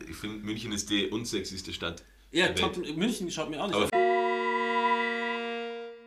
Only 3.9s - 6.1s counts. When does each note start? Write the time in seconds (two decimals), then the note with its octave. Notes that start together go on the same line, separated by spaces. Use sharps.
3.93 A#3 F#4 F5 B5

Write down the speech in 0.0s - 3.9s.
Ich finde, München ist die unsexyste Stadt. Ja, trotzdem, München schaut mir auch nicht Aber an.